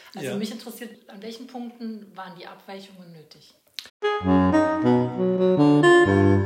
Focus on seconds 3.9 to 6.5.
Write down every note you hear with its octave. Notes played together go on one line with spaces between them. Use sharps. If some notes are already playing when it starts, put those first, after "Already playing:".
G#4
F#2
D#4
B2
F#3
F#3
D3
F4
G2